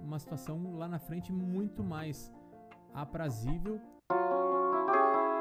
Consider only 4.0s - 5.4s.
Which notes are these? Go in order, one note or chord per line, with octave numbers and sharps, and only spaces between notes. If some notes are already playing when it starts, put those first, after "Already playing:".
F#3 F4
C#4
C#4
E4
G4
C#4 G#4
E4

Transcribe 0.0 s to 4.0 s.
uma situação lá na frente muito mais aprazível.